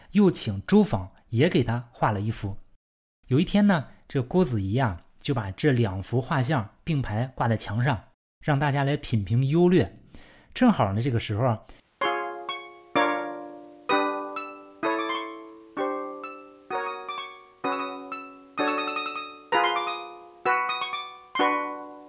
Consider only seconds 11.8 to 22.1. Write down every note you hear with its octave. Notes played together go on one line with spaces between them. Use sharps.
F4 G#4 C#5 C6
C#6
D4 F4 A#4 C#5 D6
D4 G4 B4 D#6
E6
E4 A4 C#5 D#6
D6
C6
C#6
D4 G4 C5 C#6
E6
F#4 A#4 C#5 D#6
D#6
D6
C#6
C#4 F#4 B4 D#6
E6
D#6
E6
D4 F#4 A4 C#5 D#6
E6
D#6
E6
D#6
E6
D#6
F4 G#4 B4 A#5
C6
D6
D#6
F#4 B4 E6
D#6
C#6
D6
C6
D4 F#4 B4 C#6